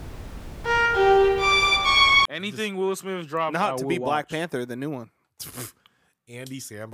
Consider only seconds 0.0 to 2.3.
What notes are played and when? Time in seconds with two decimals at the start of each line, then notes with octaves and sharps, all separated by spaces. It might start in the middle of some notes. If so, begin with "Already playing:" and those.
0.66 A#4
0.96 G4
1.39 D6
1.86 C#6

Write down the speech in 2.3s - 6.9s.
Anything Will Smith dropped, I Not to will be Black. Panther, the new one. Andy Samberg.